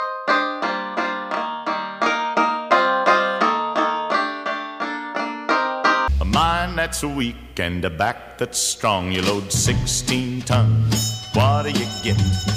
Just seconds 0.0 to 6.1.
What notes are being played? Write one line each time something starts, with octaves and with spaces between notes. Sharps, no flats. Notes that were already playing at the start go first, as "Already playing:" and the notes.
Already playing: C5 D#5
D4 G4 C5 D#5
G3 A#3 D4 F4 C5
G3 A#3 D4 F4 C5
D#3 G3
A#3
D#3 G3 A#3
A#3 D#4 A#4
A#3 D#4 A#4
G3 C4 F4 C5 D#5
G3 C4 F4 C5 D#5
D#3 A#3 D#4 A4
D#3 A#3 D#4 A4
A3 D4 G4
A3 D4 G4
A#3 D4 A4
A#3 D4 A4
C4 D#4 G4 A#4
C4 D#4 G4 A#4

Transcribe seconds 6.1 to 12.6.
A mind that's weak and a back that's strong. You load 16 tons. What do you get?